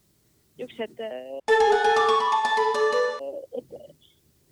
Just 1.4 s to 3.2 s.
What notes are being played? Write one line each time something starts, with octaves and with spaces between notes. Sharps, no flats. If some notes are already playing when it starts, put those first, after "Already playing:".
A4 A5
G#5
G#4
F#5
A4 G#5
D6
C#6
B5
A5
A5
A4 B5
A4 D5
B4 D5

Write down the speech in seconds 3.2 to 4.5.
et